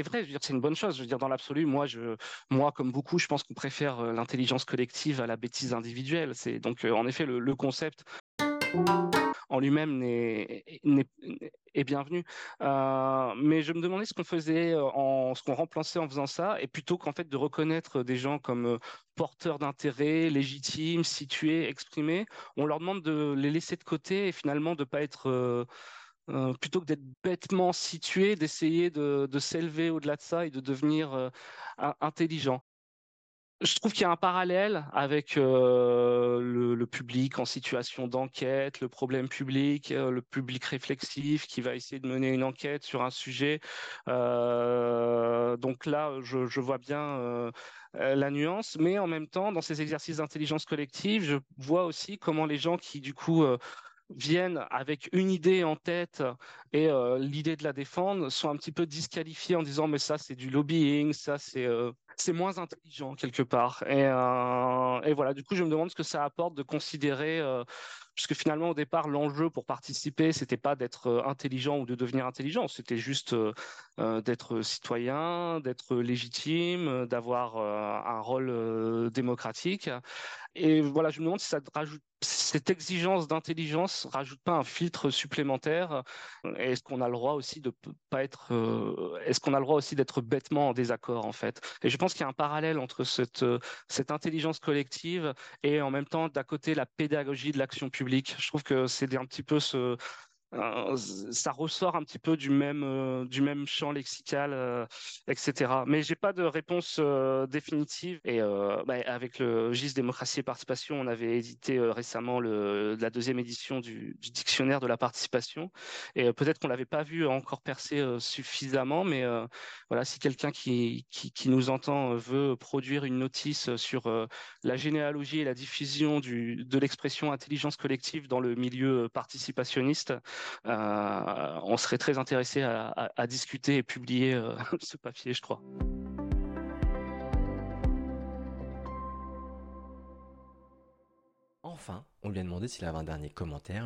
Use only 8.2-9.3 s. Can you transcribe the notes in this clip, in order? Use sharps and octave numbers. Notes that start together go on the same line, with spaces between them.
D4
C5
F3 F#4
G3
C#4 D#4 A4 A#5